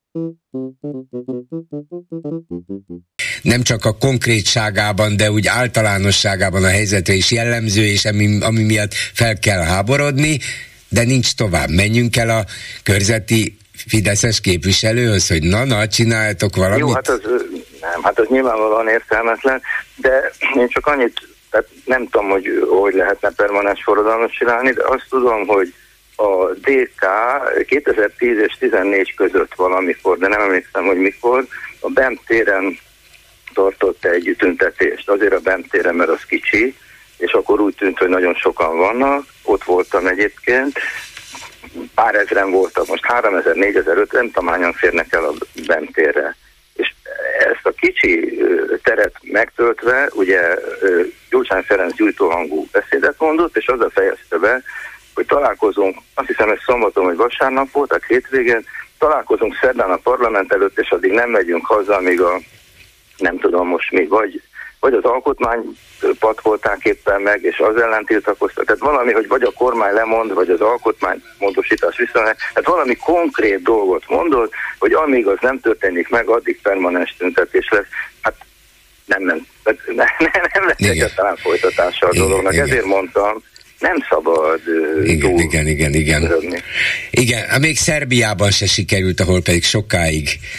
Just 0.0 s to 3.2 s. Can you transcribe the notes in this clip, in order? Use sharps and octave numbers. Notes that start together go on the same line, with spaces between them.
E3
C3
D3
C3
B2
C3
B2
E3
D3
F3
E3
D3
E3
F2
G2
F2